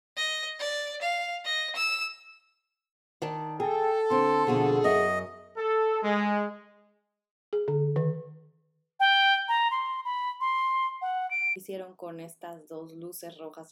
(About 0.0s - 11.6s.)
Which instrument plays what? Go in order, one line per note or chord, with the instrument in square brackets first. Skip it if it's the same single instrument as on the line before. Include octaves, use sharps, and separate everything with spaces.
[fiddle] D#5
D5
F5
D#5
E6
[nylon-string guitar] D#3 D5 A5
[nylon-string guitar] G#4 [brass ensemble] A4 [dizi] G5
[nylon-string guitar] D3 C4 [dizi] C6
[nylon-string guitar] F2 B2 D3 [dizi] G#4
[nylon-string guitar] F#2 E5 [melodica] D#5
[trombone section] A4
G#3
[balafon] G#4
D3
D#3
[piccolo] G5
A#5
C6
B5
C6
F#5
D7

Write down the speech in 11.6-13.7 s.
hicieron con estas dos luces rojas